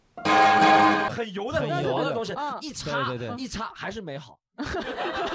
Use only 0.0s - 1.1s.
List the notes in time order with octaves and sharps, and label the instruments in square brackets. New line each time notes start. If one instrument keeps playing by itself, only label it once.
[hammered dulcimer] F5
[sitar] G2 [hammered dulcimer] G5
[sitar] G2 [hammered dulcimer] G5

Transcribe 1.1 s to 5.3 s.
很油的很很油的东西啊，一擦对对对一擦还是没好，